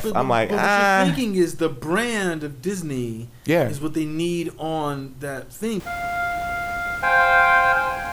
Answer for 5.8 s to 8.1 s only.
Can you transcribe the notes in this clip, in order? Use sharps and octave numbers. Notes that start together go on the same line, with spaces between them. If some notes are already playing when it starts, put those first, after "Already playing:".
F5
C5 F5 G5 G#5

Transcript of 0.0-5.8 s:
but- I'm like but what ah. you're thinking is the brand of Disney. Yeah. is what they need on that thing.